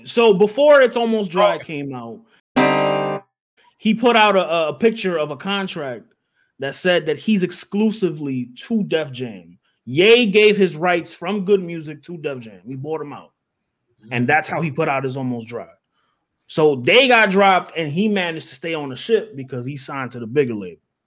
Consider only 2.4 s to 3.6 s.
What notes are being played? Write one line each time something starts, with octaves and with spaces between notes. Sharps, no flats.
D3 G3 C4 D#4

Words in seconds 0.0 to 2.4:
So before it's almost dry Oh. came out,